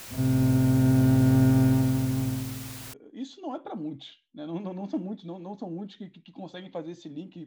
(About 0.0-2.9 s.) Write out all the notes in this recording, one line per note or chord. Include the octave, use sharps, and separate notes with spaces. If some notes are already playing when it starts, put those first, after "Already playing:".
A1 C3